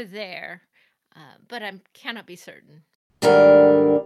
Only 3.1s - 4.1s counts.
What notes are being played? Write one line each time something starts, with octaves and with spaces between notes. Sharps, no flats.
D2 G#2 D3 D#3 G3 A#4